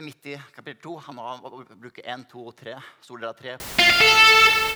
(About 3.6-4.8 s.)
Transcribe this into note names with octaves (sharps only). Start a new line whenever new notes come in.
F4
F5
A4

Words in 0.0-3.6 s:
midt i kapittel to. Han bruker én, to og tre store av tre